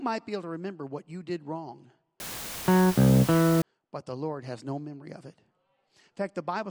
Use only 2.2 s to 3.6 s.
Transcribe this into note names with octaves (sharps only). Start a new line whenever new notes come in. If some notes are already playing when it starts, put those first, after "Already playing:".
F#3
C2
E3